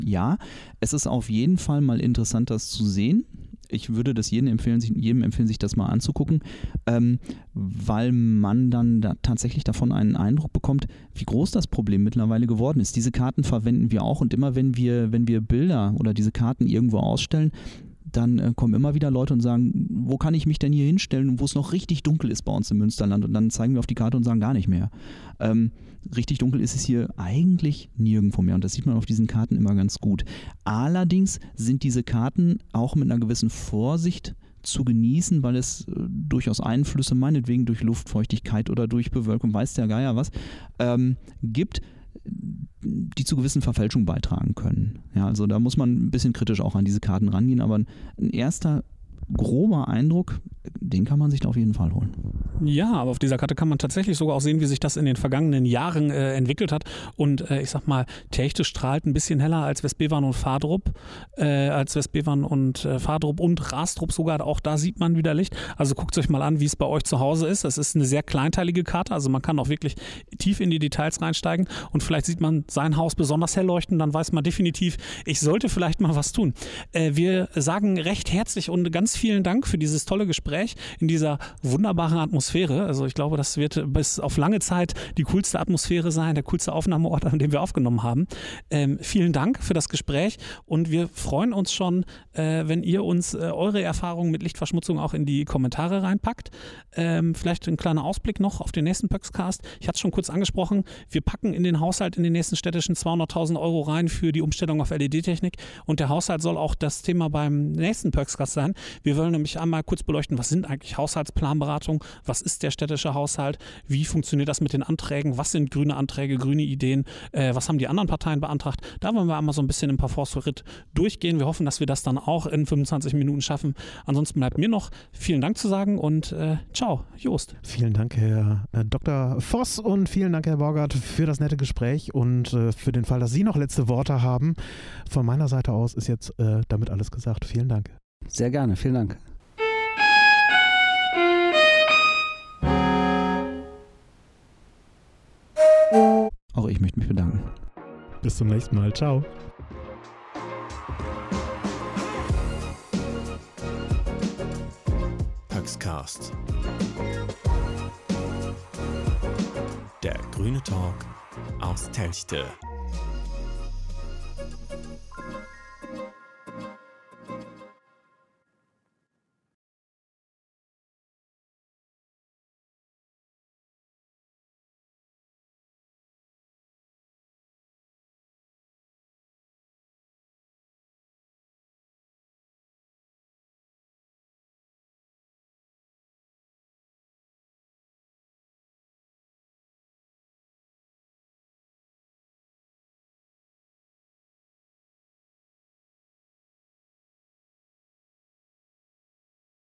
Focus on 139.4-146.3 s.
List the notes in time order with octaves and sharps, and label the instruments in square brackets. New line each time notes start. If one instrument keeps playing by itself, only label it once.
[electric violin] A4
G#5
F#5
F4
D#5
D#6
[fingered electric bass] D2 [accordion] F#3 [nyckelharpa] C4 G#4
[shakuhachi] D#5
[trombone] A3 [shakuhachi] G5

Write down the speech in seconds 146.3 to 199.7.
Auch ich möchte mich bedanken. Bis zum nächsten Mal. Ciao. Paxcast. Der grüne Talk aus Telchte.